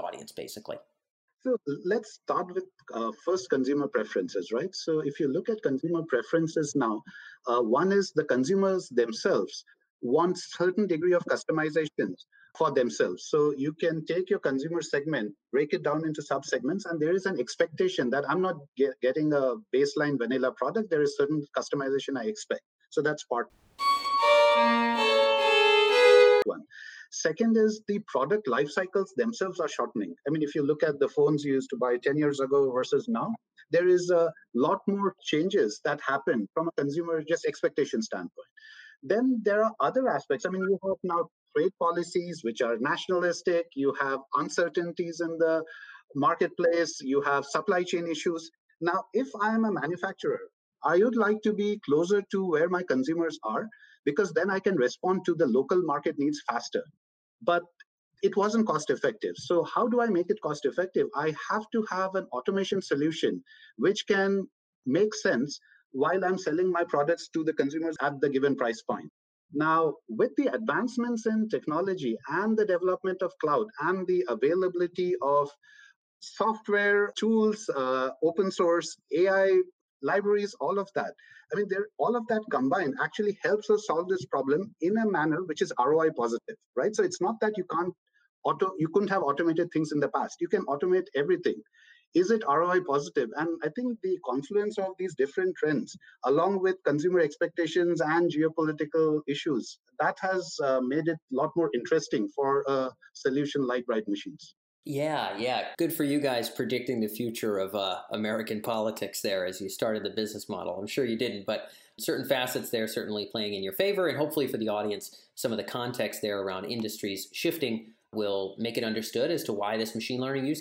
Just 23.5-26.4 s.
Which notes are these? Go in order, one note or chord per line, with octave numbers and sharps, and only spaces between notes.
C#6
A#4 D5
A#3
A4 C#5
G#4 A4
G#4 B4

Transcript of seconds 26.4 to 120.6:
one. Second is the product life cycles themselves are shortening. I mean, if you look at the phones you used to buy 10 years ago versus now, there is a lot more changes that happen from a consumer just expectation standpoint. Then there are other aspects. I mean, you have now trade policies which are nationalistic, you have uncertainties in the marketplace, you have supply chain issues. Now, if I am a manufacturer, I would like to be closer to where my consumers are because then I can respond to the local market needs faster. But it wasn't cost effective. So, how do I make it cost effective? I have to have an automation solution which can make sense while I'm selling my products to the consumers at the given price point. Now, with the advancements in technology and the development of cloud and the availability of software tools, uh, open source, AI libraries, all of that. I mean, there all of that combined actually helps us solve this problem in a manner which is ROI positive, right? So it's not that you can't auto you couldn't have automated things in the past. You can automate everything is it ROI positive? And I think the confluence of these different trends, along with consumer expectations and geopolitical issues, that has uh, made it a lot more interesting for a solution like Bright Machines. Yeah, yeah. Good for you guys predicting the future of uh, American politics there as you started the business model. I'm sure you didn't, but certain facets there certainly playing in your favor. And hopefully for the audience, some of the context there around industries shifting will make it understood as to why this machine learning use